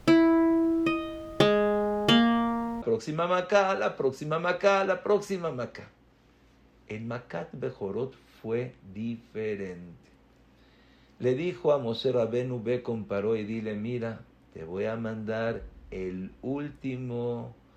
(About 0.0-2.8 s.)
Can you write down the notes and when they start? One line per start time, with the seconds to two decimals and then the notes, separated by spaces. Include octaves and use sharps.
0.08 E4
0.86 D#5
1.40 G#3
2.08 A#3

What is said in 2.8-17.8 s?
próxima Maká, la próxima Maká, la próxima Maká. En Makat Bejorot fue diferente. Le dijo a Moshe Rabenu, ve con Paró y dile, mira, te voy a mandar el último